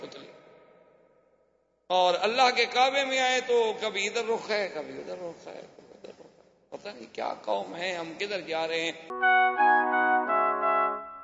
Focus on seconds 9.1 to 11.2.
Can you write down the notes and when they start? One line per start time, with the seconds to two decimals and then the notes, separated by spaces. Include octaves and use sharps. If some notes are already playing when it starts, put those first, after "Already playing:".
Already playing: B3 F#4
9.21 F#5
9.56 B3 D#4 F#4 G#5
9.91 F#5
10.26 G#3 C#4 F#4 E5
10.60 E5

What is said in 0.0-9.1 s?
پتلی۔ اور اللہ کے کعبے میں آئے تو کبھی ادھر رخ ہے، کبھی ادھر رخ ہے۔ پتہ نہیں کیا قوم ہے، ہم کدھر جا رہے ہیں،